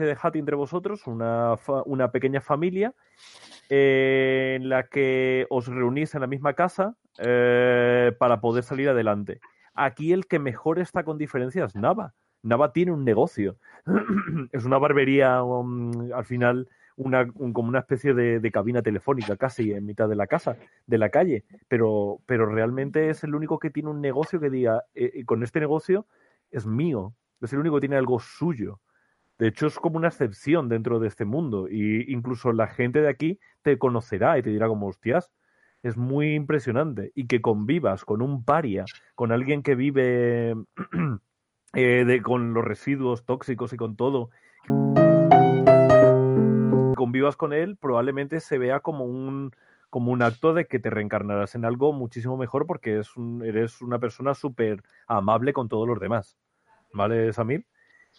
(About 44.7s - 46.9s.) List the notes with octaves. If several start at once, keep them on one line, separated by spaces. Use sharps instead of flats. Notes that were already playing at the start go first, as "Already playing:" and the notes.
Already playing: C#3 A3
E3 D#5
C3 F#5
C3 E5
D#5
C3
A3
C3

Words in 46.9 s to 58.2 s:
convivas con él, probablemente se vea como un, como un acto de que te reencarnarás en algo muchísimo mejor porque es un- eres una persona súper amable con todos los demás. ¿Vale, Samir?